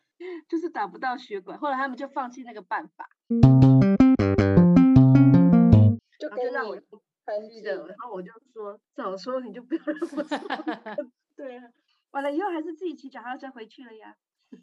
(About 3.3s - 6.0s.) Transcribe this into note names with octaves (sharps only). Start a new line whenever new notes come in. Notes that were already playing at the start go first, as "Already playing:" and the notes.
Already playing: A#3
C3
C3
G3
C4
G2
G2
F3
C4
C3
C#4
F3
A#3
G#2